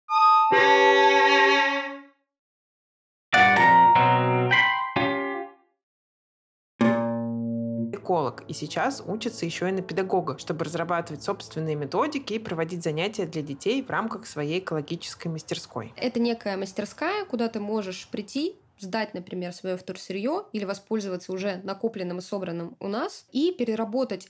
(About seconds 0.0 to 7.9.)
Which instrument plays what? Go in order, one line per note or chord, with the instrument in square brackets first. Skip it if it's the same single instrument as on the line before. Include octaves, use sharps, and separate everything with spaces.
[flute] A5 [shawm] D#6
[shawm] C#4 [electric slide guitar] G4 B4
[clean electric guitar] G2 A#2 D5 [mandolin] F#5
[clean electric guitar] F2 A#2 [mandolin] A#5
[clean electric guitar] B2 F#3 C4
G5 B5 C6
C#4 F4 G4
[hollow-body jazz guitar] A#2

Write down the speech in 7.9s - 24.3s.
эколог, и сейчас учится еще и на педагога, чтобы разрабатывать собственные методики и проводить занятия для детей в рамках своей экологической мастерской. Это некая мастерская, куда ты можешь прийти, сдать, например, свое вторсырье или воспользоваться уже накопленным и собранным у нас и переработать